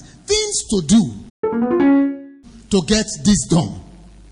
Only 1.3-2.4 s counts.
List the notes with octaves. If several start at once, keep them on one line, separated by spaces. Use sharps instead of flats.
A4
A#3
B3
F4
C#4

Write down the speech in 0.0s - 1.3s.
Things to do